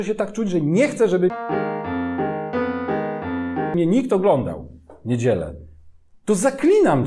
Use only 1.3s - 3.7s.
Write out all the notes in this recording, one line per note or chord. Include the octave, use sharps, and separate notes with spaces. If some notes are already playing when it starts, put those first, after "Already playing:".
Already playing: A#3
D#3 G#3
F2
D#3 G#3
F2 B3
D#3 G#3
F2
D#3 G#3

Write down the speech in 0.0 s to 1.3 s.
się tak czuć, że nie chce, żeby